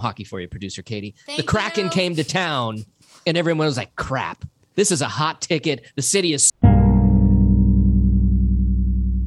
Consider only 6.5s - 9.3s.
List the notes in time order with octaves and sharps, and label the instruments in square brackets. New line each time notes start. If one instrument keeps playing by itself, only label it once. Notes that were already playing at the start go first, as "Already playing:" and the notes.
[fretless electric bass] B1 G2 A#3